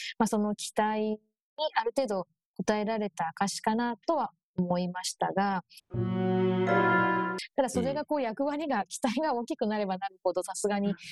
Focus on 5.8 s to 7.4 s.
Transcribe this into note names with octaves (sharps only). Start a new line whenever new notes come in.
A#2 F#3
B2 E4 F4 G4 D5 F5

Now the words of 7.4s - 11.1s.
ただそれがこう役割が、期待が大きくなればなるほどさすがに